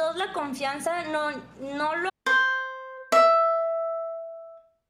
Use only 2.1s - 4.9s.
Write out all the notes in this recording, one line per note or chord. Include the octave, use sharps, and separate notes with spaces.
C5
E5